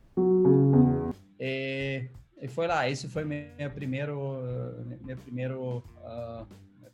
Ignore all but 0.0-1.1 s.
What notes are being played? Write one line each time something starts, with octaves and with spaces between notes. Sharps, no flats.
F#3
C#3
E2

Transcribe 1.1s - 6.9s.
e, e, foi lá isso foi minha primeiro minha primeiro uh, minha